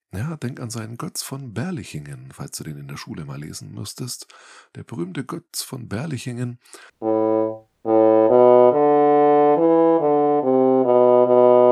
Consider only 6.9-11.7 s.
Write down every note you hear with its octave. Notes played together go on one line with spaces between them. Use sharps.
A2
A2
B2
D3
E3
D3
C3
B2
B2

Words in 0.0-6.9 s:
Ja, denk an seinen Götz von Berlichingen, falls du den in der Schule mal lesen müsstest. Der berühmte Götz von Berlichingen,